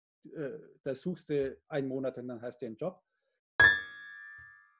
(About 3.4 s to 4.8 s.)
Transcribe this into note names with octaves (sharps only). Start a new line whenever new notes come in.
G#6 A6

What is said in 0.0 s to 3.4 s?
äh, da suchst du einen Monat und dann hast du einen Job.